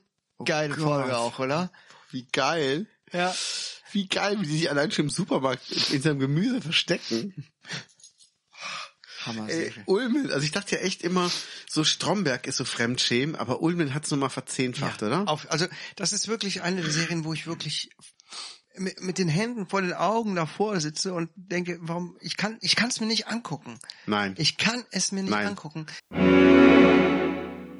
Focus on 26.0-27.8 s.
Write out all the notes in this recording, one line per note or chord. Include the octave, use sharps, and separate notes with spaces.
E2 E3 F#3 C#4 F#4 A4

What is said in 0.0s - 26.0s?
Geile Gott. Folge auch, oder? Wie geil. Ja. Wie geil, wie die sich allein schon im Supermarkt in seinem Gemüse verstecken. Hammer. Ey, Ulmen, also ich dachte ja echt immer, so Stromberg ist so Fremdschämen, aber Ulmen hat's nochmal verzehnfacht, oder? Auf, also das ist wirklich eine der Serien, wo ich wirklich mit, mit den Händen vor den Augen davor sitze und denke, warum ich kann ich kann es mir nicht angucken. Nein. Ich kann es mir nicht Nein. angucken.